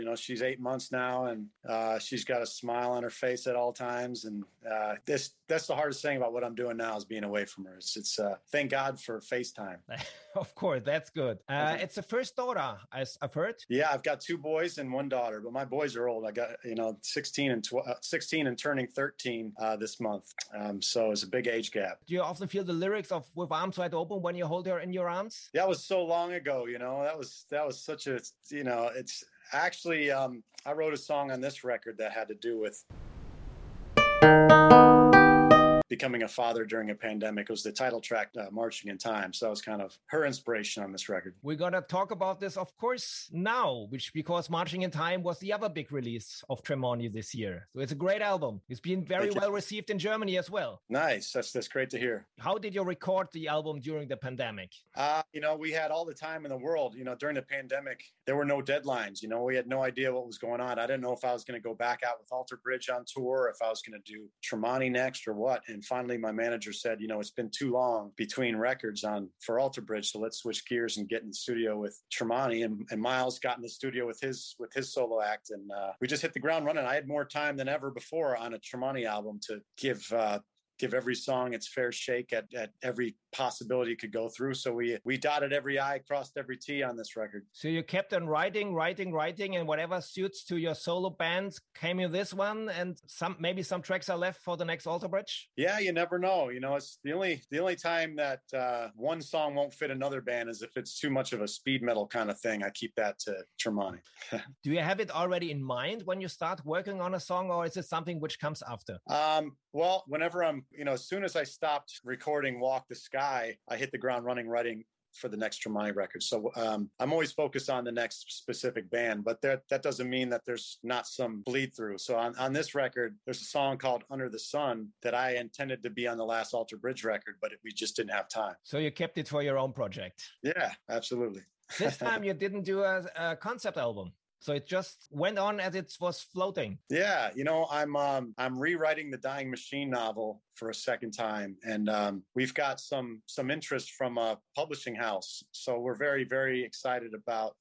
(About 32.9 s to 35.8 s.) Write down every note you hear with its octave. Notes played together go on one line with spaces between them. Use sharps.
D5
D#3
D#4
B3
G4
D#5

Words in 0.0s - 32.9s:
You know, she's eight months now, and uh, she's got a smile on her face at all times. And uh, this that's the hardest thing about what I'm doing now is being away from her. It's, it's uh, thank God for FaceTime. of course, that's good. Uh, it's the first daughter, as I've heard. Yeah, I've got two boys and one daughter, but my boys are old. I got you know 16 and tw- uh, 16 and turning 13 uh, this month, um, so it's a big age gap. Do you often feel the lyrics of "With Arms Wide Open" when you hold her in your arms? That was so long ago, you know. That was that was such a you know. It's actually um, I wrote a song on this record that had to do with